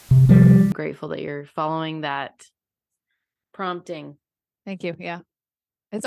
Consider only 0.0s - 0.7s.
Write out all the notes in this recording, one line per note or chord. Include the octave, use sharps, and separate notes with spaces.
C3
C3 F3 G3